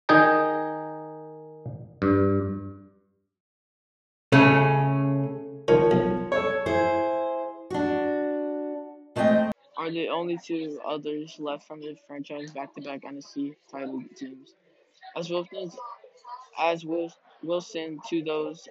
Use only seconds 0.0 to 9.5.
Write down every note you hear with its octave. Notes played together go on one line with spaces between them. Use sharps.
D#3 D#4 G#4 D#5 G5 A#5
G2
C#3 A3 C#4
D#3 F3 C#5
B1
A4 C#5
E4 G#4 C5
D4 F#4
G#3 A3 C4 D5 D#5 G5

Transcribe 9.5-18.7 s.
are the only two others left from the franchise back-to-back NFC title teams. As Wilson, as Wilson to those